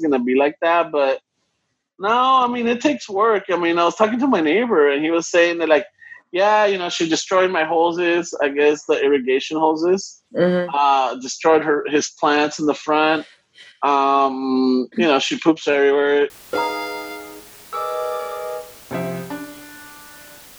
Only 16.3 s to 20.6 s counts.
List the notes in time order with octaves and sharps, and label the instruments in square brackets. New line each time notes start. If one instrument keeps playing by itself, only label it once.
[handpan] D#4 G#4 [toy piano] B4 A#5 [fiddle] F5
[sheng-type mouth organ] G#4 A#4 [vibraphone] B4 D#5 [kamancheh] D5 D6 [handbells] E6
[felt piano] C2 F3 E5
D4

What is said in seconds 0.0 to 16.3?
gonna be like that. But no, I mean it takes work. I mean, I was talking to my neighbor, and he was saying that like, yeah, you know, she destroyed my hoses. I guess the irrigation hoses Mhm. uh, destroyed her his plants in the front. Um, you know, she poops everywhere.